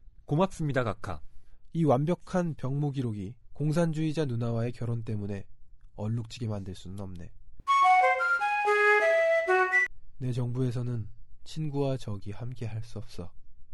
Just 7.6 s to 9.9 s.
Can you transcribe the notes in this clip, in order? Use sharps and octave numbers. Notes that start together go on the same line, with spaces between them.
C#6
F#5
C5
F6
G#5
G#4
E5
F#4
B6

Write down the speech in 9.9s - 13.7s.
내 정부에서는 친구와 적이 함께 할 수 없어.